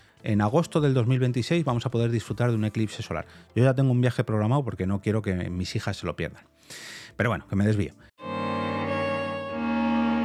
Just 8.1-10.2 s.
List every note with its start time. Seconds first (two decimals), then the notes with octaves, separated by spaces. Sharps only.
8.22 G2 D#3 G3 A#3 C#4 C5
8.86 C#5
9.51 D#2 D#3 A#3 C#4